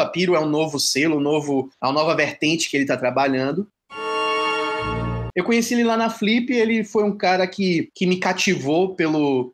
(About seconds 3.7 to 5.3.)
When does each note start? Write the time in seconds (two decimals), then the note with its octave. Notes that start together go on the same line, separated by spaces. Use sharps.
3.94 D#4 A4 C#6 F6
4.80 A#1 D#2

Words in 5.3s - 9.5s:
Eu conheci ele lá na Flip, ele foi um cara que, que me cativou pelo,